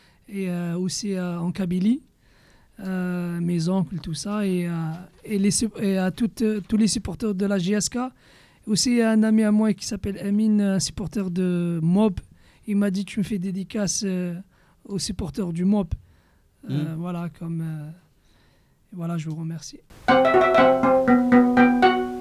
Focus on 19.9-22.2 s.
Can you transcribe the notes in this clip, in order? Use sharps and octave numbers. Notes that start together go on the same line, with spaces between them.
C4 F#5
E5
F#4
E5
E5
C4 F#5
C4
B3
B3
B3 G5
F#4 F#5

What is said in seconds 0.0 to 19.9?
et euh, aussi euh, en Kabylie. Mes oncles, tout ça, et, et, les, sup- et à toutes, tous les supporters de la JSK. Aussi un ami à moi qui s'appelle Amine, un supporter de Mob. Il m'a dit tu me fais dédicace euh, aux supporters du Mob. Euh, Voilà, comme. euh, voilà, je vous remercie.